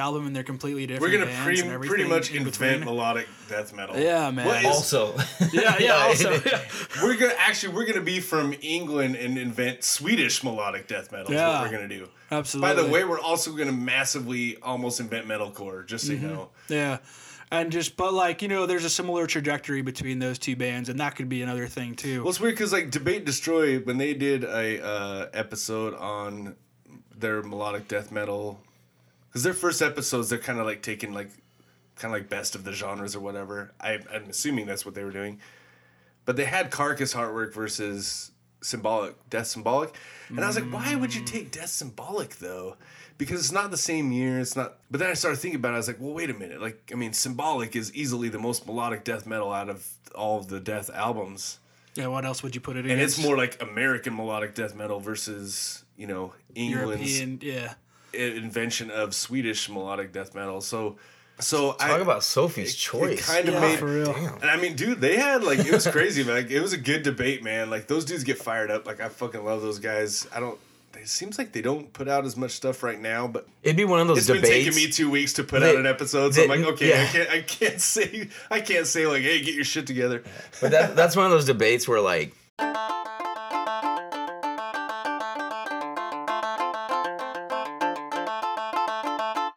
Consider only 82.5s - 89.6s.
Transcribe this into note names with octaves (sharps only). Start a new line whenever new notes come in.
A3 D4 G4
A3
F4 A4
A3
F4 A4
A3
D4 F4 A4
A3
D4 F4 A4
F3
D4 A4
F3
D4 A4
A3
D4 G4
A3
D4 G4
A3
D4 G4
A3
D4 G4
D3
A3 F4
D3
A3 F4
A3
C4 F4 A4
A3
C4 F4 A4
F3
A3 C4
F3
A3 C4
D3
F3 D4 A4
D3
F3 D4 A4
A3
F4 A4
A3
F4 A4
A3
D4 F4 A4
A3
D4 F4 A4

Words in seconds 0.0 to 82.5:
album and they're completely different. We're gonna bands pre- and everything pretty much in invent between. melodic death metal. Yeah, man. What is- also. Yeah, yeah. Also, yeah. We're gonna actually we're gonna be from England and invent Swedish melodic death metal. Is Yeah. what we're gonna do. Absolutely. By the way, we're also gonna massively almost invent metalcore. Just so you mm-hmm. know. yeah. And just, but like, you know, there's a similar trajectory between those two bands, and that could be another thing too. Well, it's weird because like Debate Destroy when they did a uh, episode on their melodic death metal, because their first episodes they're kind of like taking like kind of like best of the genres or whatever. I, I'm assuming that's what they were doing, but they had Carcass Heartwork versus Symbolic Death Symbolic, and I was like, why would you take Death Symbolic though? Because it's not the same year. It's not. But then I started thinking about it. I was like, well, wait a minute. Like, I mean, Symbolic is easily the most melodic death metal out of all of the death albums yeah, what else would you put it in? and it's more like American melodic death metal versus you know England's European, yeah. invention of Swedish melodic death metal. So, so I Talk about Sophie's choice. It kind of Yeah, made. for real. And I mean, dude, they had like it was crazy. man. Like it was a good debate, man. Like those dudes get fired up. Like I fucking love those guys. I don't. It seems like they don't put out as much stuff right now, but It'd be one of those debates. it's been taking me two weeks to put They- out an episode. So I'm like, okay, I can't, I can't say, I can't say like, hey, get your shit together. But that, that's one of those debates where like